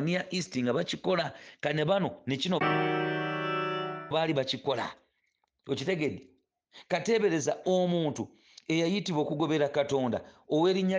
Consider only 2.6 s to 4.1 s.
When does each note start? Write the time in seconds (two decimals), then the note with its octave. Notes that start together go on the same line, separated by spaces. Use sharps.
2.61 D#3 F#3 F#4 G4 D5 E5